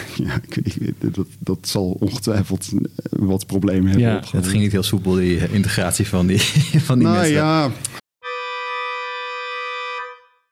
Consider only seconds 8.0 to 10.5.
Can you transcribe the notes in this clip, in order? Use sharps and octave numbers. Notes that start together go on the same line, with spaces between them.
B4 B5 D6 D#6 G6 A6